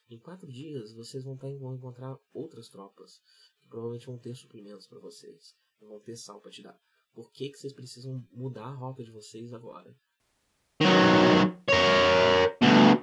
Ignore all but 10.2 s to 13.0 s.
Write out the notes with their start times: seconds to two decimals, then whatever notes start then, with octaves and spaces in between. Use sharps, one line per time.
10.81 D#3 F#3
11.69 A#4 C#5
12.62 D2 B2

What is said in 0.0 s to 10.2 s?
Em quatro dias vocês vão, tá vão encontrar outras tropas que provavelmente vão ter suprimentos para vocês, vão ter sal para te dar. Por que, que vocês precisam mudar a rota de vocês agora